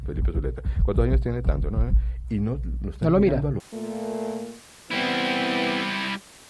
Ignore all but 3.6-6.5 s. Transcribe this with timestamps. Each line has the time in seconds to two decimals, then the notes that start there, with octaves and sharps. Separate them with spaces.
3.74 A#2 A3 A#3
4.91 E3 G3 B3 C4 E4